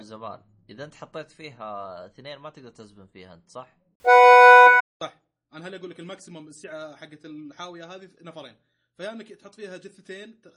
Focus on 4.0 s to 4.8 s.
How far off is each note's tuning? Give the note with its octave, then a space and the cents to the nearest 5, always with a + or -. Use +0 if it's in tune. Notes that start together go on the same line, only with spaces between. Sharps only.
B4 +0 F#5 +0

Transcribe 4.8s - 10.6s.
صح. أنا هل أقول لك ال maximum السعة حقت الحاوية هذه نفرين. فيا انك تحط فيها جثتين